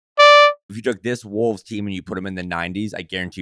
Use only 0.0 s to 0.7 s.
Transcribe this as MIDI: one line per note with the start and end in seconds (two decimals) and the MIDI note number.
0.19 0.48 74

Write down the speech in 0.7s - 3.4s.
if you took this Wolves team and you put them in the '90s, I guarantee